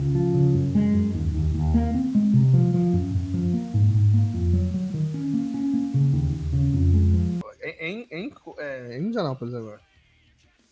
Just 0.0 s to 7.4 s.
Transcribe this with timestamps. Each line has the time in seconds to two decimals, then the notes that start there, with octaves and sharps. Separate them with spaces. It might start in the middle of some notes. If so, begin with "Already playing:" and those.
Already playing: C#2
0.15 F3
0.34 C#3
0.54 F#2
0.75 G#3
0.94 F#2
1.14 D#2
1.34 D#2
1.54 D#2
1.74 A#3
1.94 C4
2.15 G#3
2.33 C3
2.54 F3
2.74 F3
2.93 F#2
3.14 F#2
3.34 F3
3.53 A#3
3.74 G#2
3.94 G#2
4.14 A#3
4.34 F2
4.53 F#3
4.74 F#3
4.94 D#3
5.14 C#4
5.34 A#3
5.54 C#4
5.73 A#3
5.94 C#3
6.13 D#2
6.33 D#2
6.53 C#3
6.74 F2
6.94 G#3
7.14 F3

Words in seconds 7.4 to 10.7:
Em, em, é, em Indianápolis agora.